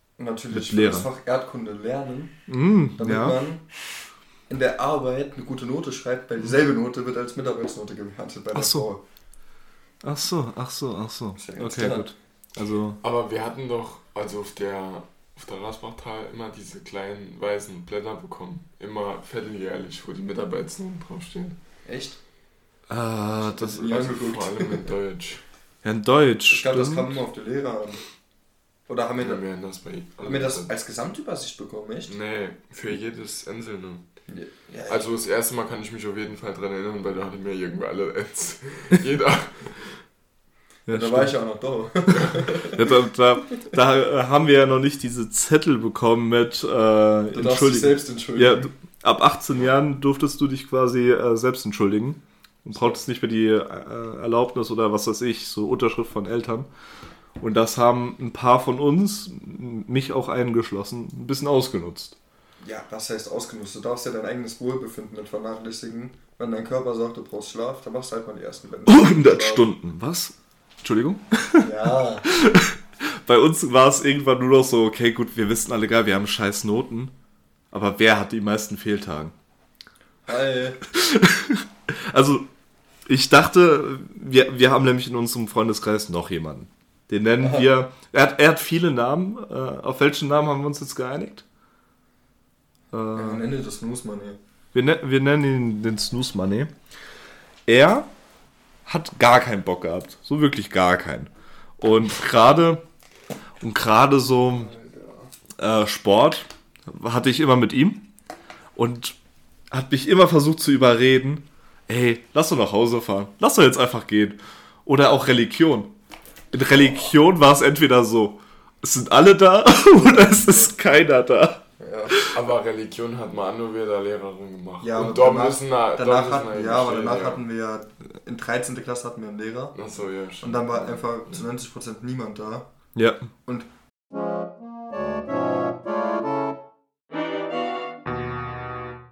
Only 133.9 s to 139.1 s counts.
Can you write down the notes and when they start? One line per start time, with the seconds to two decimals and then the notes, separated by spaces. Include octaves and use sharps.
134.13 F3 G#3 C#4
134.59 A#3
134.92 D2 G#3 C#5 D5 A5
135.28 G#2 B2 F3 C#4 C#5 E5
135.86 G#3 A3 E4 F4 C#5 D5
136.24 C#3 C#4 E4 A4 A5
137.12 E3 D4 D#4 G4 D5
137.51 E3 B3 D4 F#4 F5
138.06 D#2 B2